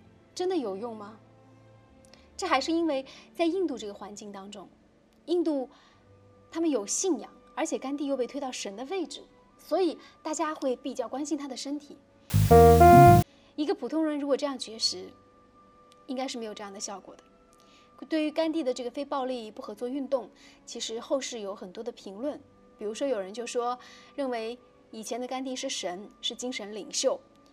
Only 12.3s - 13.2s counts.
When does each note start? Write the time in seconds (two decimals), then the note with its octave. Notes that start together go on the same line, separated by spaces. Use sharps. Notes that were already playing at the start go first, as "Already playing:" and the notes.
12.34 G#1
12.50 E2 A#3
12.80 F4
12.93 C#3 G#3 B3
13.04 B1 G#2 D#3